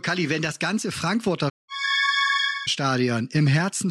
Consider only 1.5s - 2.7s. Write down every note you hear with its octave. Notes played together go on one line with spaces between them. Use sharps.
C#6 G#6 A6